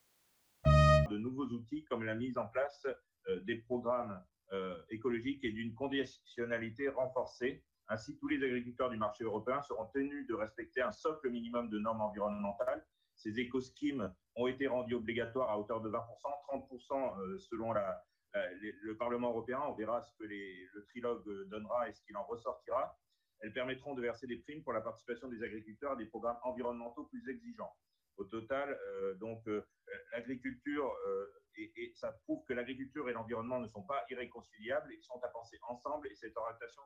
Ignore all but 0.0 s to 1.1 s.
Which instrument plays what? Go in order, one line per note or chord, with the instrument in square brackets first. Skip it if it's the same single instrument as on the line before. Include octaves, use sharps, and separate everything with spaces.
[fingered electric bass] D2 [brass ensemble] D#5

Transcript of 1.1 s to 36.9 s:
de nouveaux outils comme la mise en place euh, des programmes euh, écologiques et d'une conditionnalité renforcée. Ainsi, tous les agriculteurs du marché européen seront tenus de respecter un socle minimum de normes environnementales. Ces éco-schemes ont été rendus obligatoires à hauteur de 20%, 30% euh, selon le Parlement européen. On verra ce que le trilogue donnera et ce qu'il en ressortira. Elles permettront de verser des primes pour la participation des agriculteurs à des programmes environnementaux plus exigeants. Au total, euh, donc euh, l'agriculture euh, et, ça prouve que l'agriculture et l'environnement ne sont pas irréconciliables, ils sont à penser ensemble et cette orientation